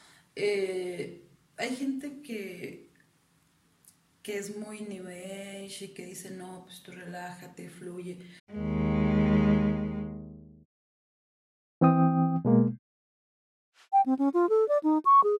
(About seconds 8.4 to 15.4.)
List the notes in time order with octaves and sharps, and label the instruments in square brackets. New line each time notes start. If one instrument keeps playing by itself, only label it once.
[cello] D#2 G#3
[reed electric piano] E3 C4 G5 D#6
B2 G#3 A#3
[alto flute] G5
C4
C#4
F4
A4
D5
D#4
C#6
G#4